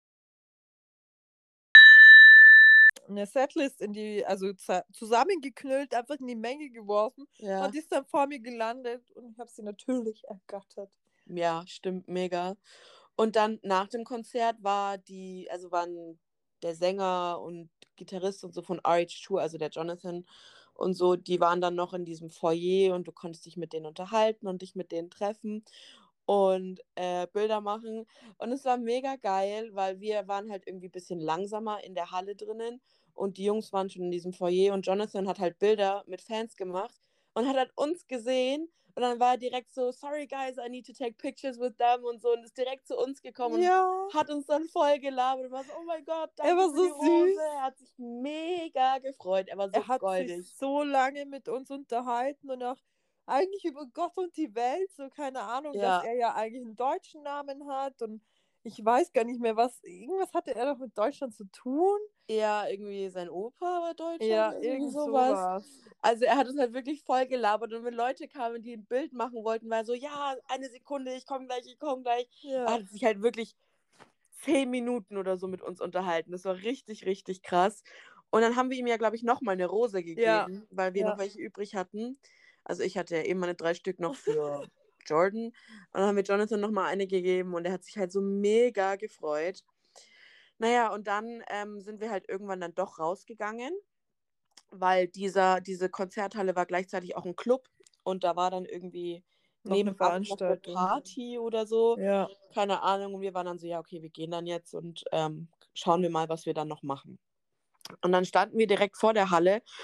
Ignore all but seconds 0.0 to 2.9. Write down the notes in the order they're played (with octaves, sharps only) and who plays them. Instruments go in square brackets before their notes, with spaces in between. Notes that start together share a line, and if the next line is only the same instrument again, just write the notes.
[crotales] A6